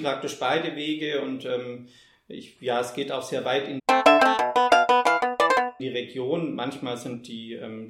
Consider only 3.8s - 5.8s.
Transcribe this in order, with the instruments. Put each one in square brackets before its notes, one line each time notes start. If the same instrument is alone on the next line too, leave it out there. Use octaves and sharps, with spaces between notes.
[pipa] A3 C4
D3 E5
A3 C4
B2
B3
B2 F5
B3
E3 F5
B3
E3 D5
C5
B3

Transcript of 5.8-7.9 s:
die Region. Manchmal sind die ähm,